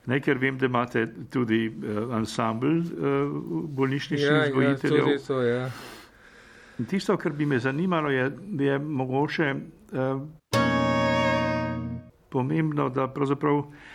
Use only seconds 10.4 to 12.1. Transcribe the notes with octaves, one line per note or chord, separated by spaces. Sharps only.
F2 B2 A#3 C#4 D#4 C#5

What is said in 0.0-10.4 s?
ne, ker vem, da imate tudi uh, ansambl uh, bolnišničnih ja, vzgojiteljev. Ja, to, ja. Tisto, kar bi me zanimalo, je, je mogoče uh,